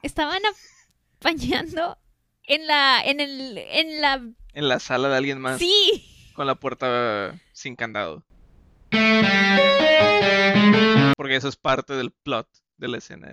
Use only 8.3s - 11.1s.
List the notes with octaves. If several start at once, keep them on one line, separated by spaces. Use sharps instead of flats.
A3
G3
C#5
D#4
G#4
G3
G#3
A3
C#3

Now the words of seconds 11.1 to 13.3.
Porque eso es parte del plot de la escena.